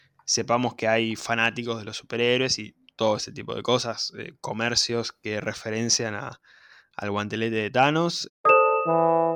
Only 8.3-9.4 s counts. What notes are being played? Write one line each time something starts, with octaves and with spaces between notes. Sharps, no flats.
A4 C5 D5 D#6 E7
E3